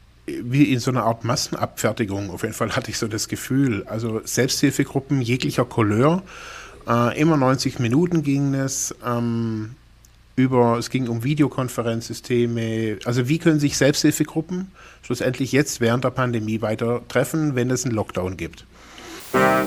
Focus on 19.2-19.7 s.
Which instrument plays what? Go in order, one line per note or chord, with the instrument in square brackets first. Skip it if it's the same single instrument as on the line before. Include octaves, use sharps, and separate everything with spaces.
[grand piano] D#2 D#3 G3 C4 G4 [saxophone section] C3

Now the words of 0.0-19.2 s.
wie in so einer Art Massenabfertigung, auf jeden Fall hatte ich so das Gefühl, also Selbsthilfegruppen jeglicher Couleur, äh, immer 90 Minuten ging es, ähm, über, es ging um Videokonferenzsysteme, also wie können sich Selbsthilfegruppen schlussendlich jetzt während der Pandemie weiter treffen, wenn es einen Lockdown gibt.